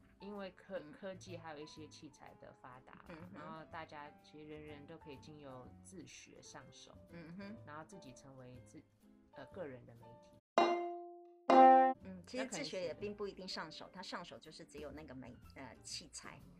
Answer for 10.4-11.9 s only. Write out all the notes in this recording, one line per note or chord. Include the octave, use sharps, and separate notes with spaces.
F4
C4 F4